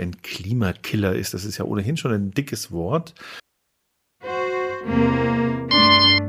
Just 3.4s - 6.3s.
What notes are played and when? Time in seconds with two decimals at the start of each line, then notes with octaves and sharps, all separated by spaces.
4.24 F#4 C5
4.86 E2 C3 A#3
5.71 G2 A3 D4 C6